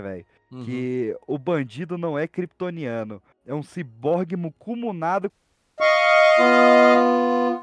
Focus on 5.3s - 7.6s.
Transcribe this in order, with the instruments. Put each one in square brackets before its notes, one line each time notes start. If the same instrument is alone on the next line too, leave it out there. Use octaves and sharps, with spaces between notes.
[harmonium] D#5 F5 [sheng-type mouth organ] C#6
[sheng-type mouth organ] B3 F4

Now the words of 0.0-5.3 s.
velho? Uhum. Que o bandido não é kryptoniano. É um ciborgue mucumunado